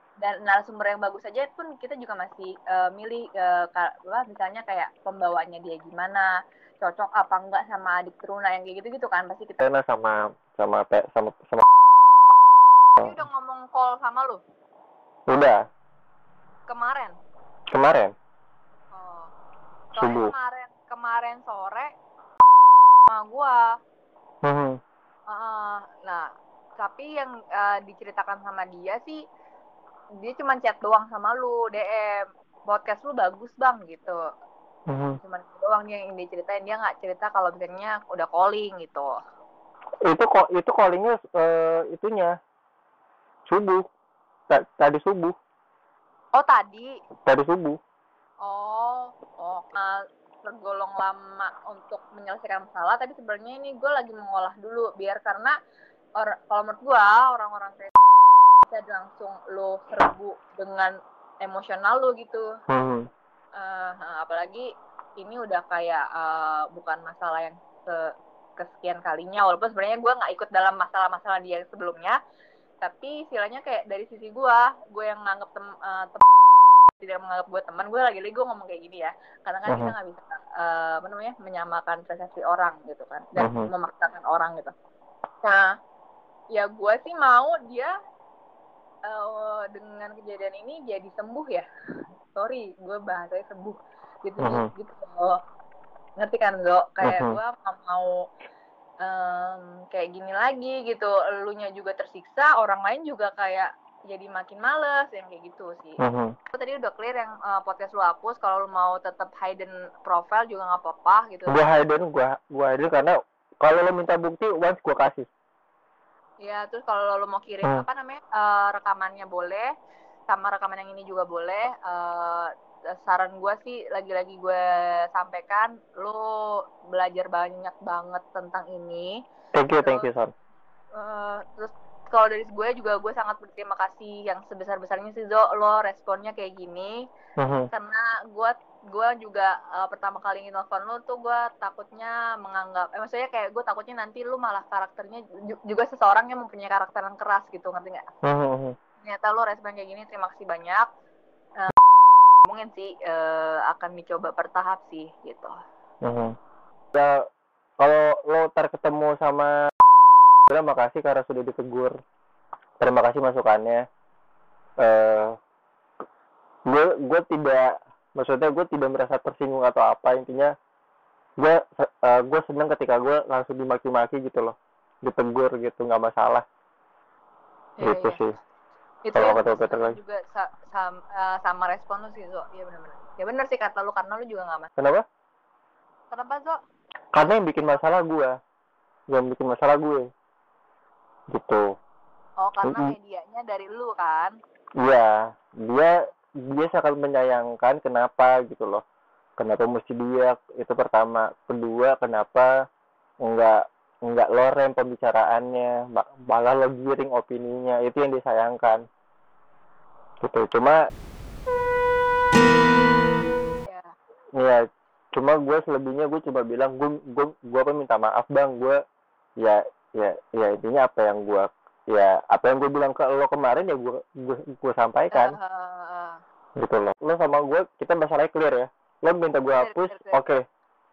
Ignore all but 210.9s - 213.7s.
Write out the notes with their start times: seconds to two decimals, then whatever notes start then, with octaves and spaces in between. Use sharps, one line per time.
211.48 B4
212.32 E3 A#3 B3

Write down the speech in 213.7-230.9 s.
yeah. ya cuma gue selebihnya gue coba bilang gue gue gue minta maaf bang? Gue ya ya ya intinya apa yang gue ya apa yang gue bilang ke lo kemarin ya gue gue, gue sampaikan. Uh, uh, gitu loh. Lo sama gue kita masalahnya clear ya. Lo minta gue hapus oke. Okay.